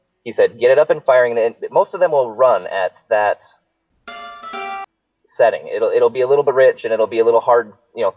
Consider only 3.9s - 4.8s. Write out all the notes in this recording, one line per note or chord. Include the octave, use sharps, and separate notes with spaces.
D5 F5
E5
G4 F5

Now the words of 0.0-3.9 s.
he said get it up and firing, and it, most of them will run at that